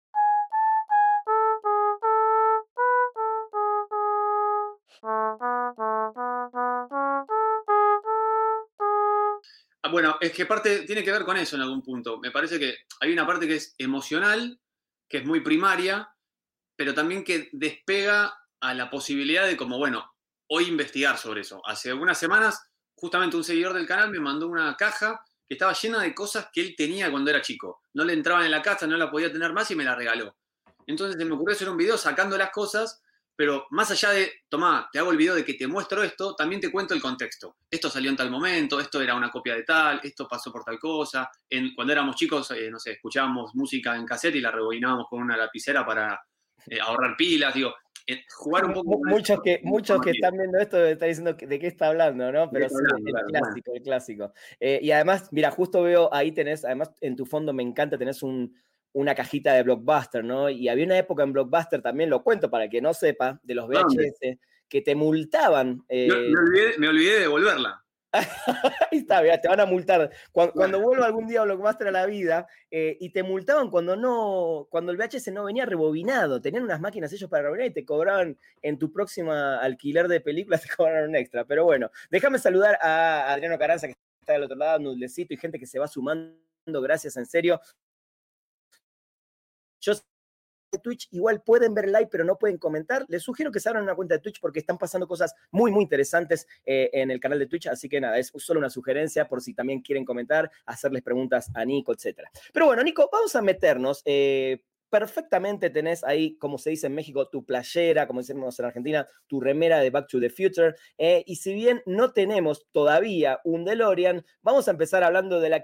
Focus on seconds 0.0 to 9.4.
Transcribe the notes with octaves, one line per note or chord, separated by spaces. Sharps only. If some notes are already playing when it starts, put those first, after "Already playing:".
G#5
A5
G#5
A4
G#4
A4
B4
A4
G#4
G#4
A3
B3
A3
B3
B3
C#4
A4
G#4
A4
G#4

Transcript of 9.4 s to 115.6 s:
bueno, es que parte tiene que ver con eso en algún punto. Me parece que hay una parte que es emocional, que es muy primaria, pero también que despega a la posibilidad de como, bueno, hoy investigar sobre eso. Hace algunas semanas, justamente un seguidor del canal me mandó una caja que estaba llena de cosas que él tenía cuando era chico. No le entraban en la casa, no la podía tener más y me la regaló. Entonces se me ocurrió hacer un video sacando las cosas pero más allá de, tomá, te hago el video de que te muestro esto, también te cuento el contexto. Esto salió en tal momento, esto era una copia de tal, esto pasó por tal cosa. En, cuando éramos chicos, eh, no sé, escuchábamos música en cassette y la rebobinábamos con una lapicera para eh, ahorrar pilas, digo, jugar un poco. Muchos que, muchos que están viendo esto están diciendo de qué está hablando, ¿no? Pero sí, el clásico, el clásico. y además, mira, justo veo ahí tenés, además en tu fondo me encanta, tenés un, una cajita de Blockbuster, ¿no? Y había una época en Blockbuster, también lo cuento para que no sepa, de los VHS, que te multaban. Eh... Me, olvidé, de devolverla. Ahí está, te van a multar. Cuando, vuelva algún día a Blockbuster a la vida, eh, y te multaban cuando no, cuando el VHS no venía rebobinado, tenían unas máquinas ellos para rebobinar y te cobraban en tu próxima alquiler de películas, te cobraron un extra. Pero bueno, déjame saludar a Adriano Caranza, que está del otro lado, Nudlecito, y gente que se va sumando. Gracias, en serio. Yo de Twitch igual pueden ver live, pero no pueden comentar. Les sugiero que se abran una cuenta de Twitch porque están pasando cosas muy, muy interesantes eh, en el canal de Twitch. Así que nada, es solo una sugerencia por si también quieren comentar, hacerles preguntas a Nico, etcétera. Pero bueno, Nico, vamos a meternos. Eh, perfectamente tenés ahí, como se dice en México, tu playera, como decimos en Argentina, tu remera de Back to the Future. Eh, y si bien no tenemos todavía un DeLorean, vamos a empezar hablando de la